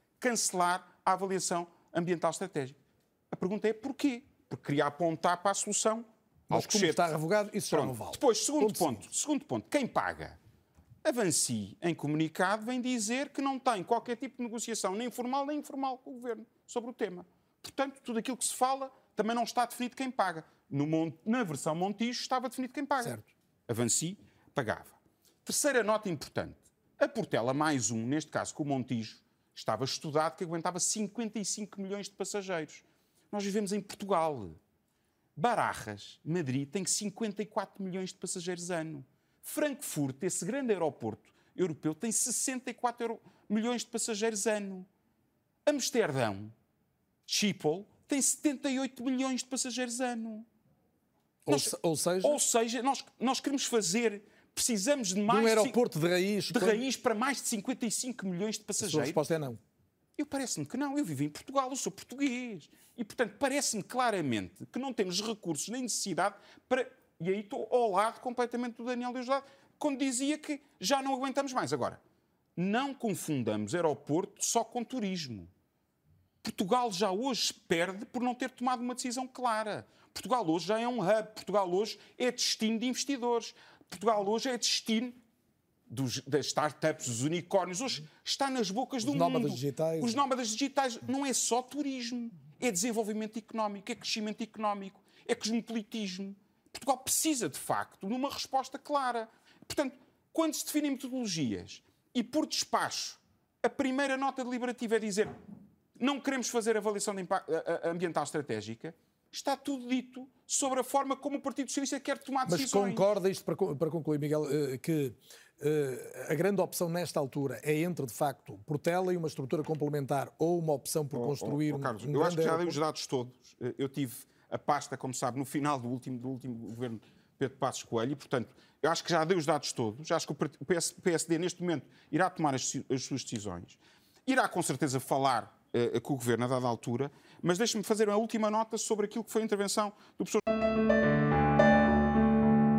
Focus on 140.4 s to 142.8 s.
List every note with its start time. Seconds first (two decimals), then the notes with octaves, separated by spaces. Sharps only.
140.47 A3 E5
140.61 E5
140.76 A3
140.89 D5
141.03 D3
141.31 D2
141.59 D2 D5
141.87 D2
142.15 A3
142.42 D2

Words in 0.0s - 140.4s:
cancelar a avaliação ambiental estratégica. A pergunta é porquê? Porque queria apontar para a solução. Mas como está revogado, isso Pronto. já não vale. Depois, segundo ponto, ponto segundo ponto, quem paga? A Vansi, em comunicado, vem dizer que não tem qualquer tipo de negociação, nem formal nem informal, com o Governo sobre o tema. Portanto, tudo aquilo que se fala também não está definido quem paga. No, na versão Montijo estava definido quem paga. Certo. A Vansi pagava. Terceira nota importante. A Portela mais um, neste caso com o Montijo, estava estudado que aguentava 55 milhões de passageiros. Nós vivemos em Portugal. Barajas, Madrid, tem 54 milhões de passageiros ano. Frankfurt, esse grande aeroporto europeu, tem 64 milhões de passageiros ano. Amsterdão, Schiphol tem 78 milhões de passageiros ano. Ou, nós, ou seja, ou seja nós, nós queremos fazer, precisamos de mais. De um aeroporto de raiz. De raiz para mais de 55 milhões de passageiros. A resposta é não. Eu parece-me que não. Eu vivo em Portugal, eu sou português. E, portanto, parece-me claramente que não temos recursos nem necessidade para. E aí estou ao lado completamente do Daniel Deusdado, quando dizia que já não aguentamos mais. Agora, não confundamos aeroporto só com turismo. Portugal já hoje perde por não ter tomado uma decisão clara. Portugal hoje já é um hub, Portugal hoje é destino de investidores, Portugal hoje é destino dos, das startups, dos unicórnios, hoje está nas bocas Os do nómadas mundo. Digitais. Os nómadas digitais não é só turismo, é desenvolvimento económico, é crescimento económico, é cosmopolitismo. Portugal precisa, de facto, de uma resposta clara. Portanto, quando se definem metodologias e, por despacho, a primeira nota deliberativa é dizer não queremos fazer avaliação de impacto, ambiental estratégica, está tudo dito sobre a forma como o Partido Socialista quer tomar decisões. Mas concorda, isto para concluir, Miguel, eh, que eh, a grande opção nesta altura é entre, de facto, Portela e uma estrutura complementar ou uma opção por construir oh, oh, Carlos, um Eu acho que já dei os dados todos. Eh, eu tive a pasta, como sabe, no final do último, do último governo Pedro Passos Coelho e, portanto, eu acho que já dei os dados todos. Acho que o PSD, neste momento, irá tomar as, as suas decisões. Irá, com certeza, falar uh, com o Governo a dada altura, mas deixe-me fazer uma última nota sobre aquilo que foi a intervenção do professor